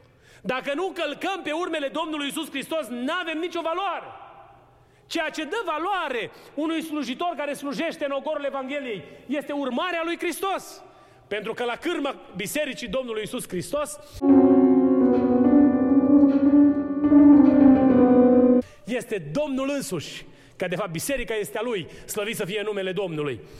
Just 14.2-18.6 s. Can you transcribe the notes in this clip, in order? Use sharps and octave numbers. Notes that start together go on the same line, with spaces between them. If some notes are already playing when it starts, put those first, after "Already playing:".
Already playing: C#4 F4 F#4
C4
B3
B3
C4
D4
B3
C4
C#4
D4
C#4
D4
D4
D#4
D4
C4
D4
C4
C4
B3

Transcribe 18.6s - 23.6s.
este Domnul însuși că de fapt biserica este a lui, slăvit să fie numele Domnului.